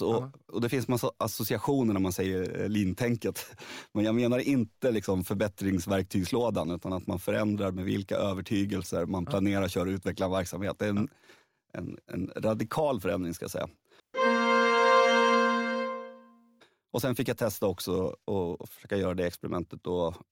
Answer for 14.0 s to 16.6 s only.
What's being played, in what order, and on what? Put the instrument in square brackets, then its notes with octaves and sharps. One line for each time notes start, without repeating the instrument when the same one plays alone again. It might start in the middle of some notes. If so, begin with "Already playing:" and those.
[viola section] A#3 C5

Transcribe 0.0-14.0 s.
Och, och, det finns massa associationer när man säger eh, lean-tänket. Men jag menar inte liksom förbättringsverktygslådan utan att man förändrar med vilka övertygelser man planerar, kör och utvecklar en verksamhet. Det är en, en, en radikal förändring ska jag säga.